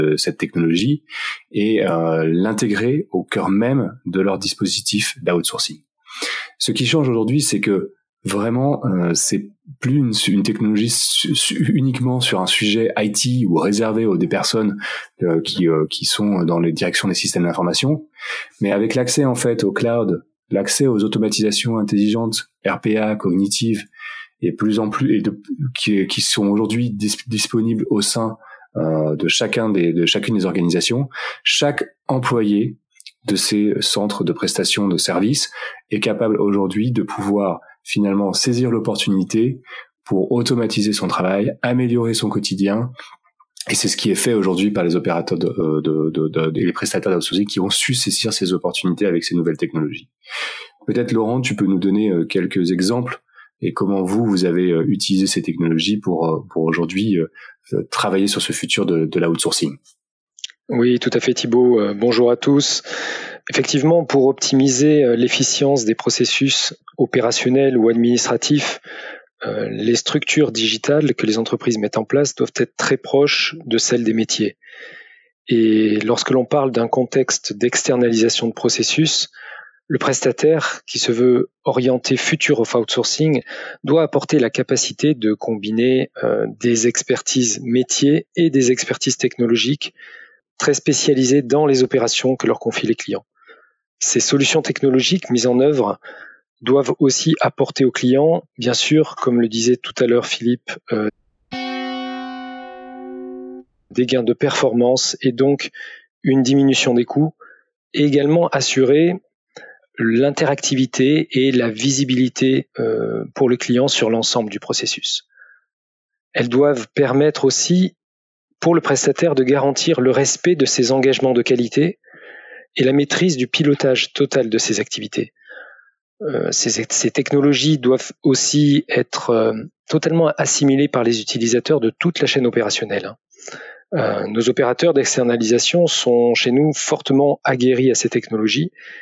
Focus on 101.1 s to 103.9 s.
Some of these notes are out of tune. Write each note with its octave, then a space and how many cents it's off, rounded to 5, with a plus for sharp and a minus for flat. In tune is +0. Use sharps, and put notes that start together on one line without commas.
C4 -10 F#4 +0